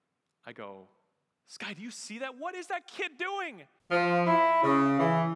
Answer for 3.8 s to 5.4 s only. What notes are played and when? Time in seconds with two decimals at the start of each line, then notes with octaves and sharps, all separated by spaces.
3.91 F3
4.26 E4
4.63 C#3
5.00 E3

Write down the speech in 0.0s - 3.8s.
I go, Sky, do you see that? What is that kid doing?